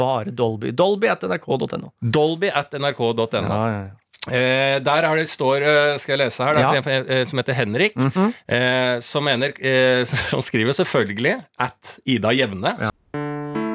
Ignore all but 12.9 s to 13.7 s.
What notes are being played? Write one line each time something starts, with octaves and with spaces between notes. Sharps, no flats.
D3
A3 E4